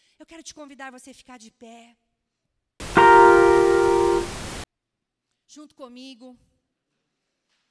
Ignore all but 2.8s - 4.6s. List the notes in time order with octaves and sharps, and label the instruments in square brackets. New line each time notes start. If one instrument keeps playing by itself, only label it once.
[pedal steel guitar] F4 G4 A#4 A#5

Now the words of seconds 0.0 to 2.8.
Eu quero te convidar você a ficar de pé,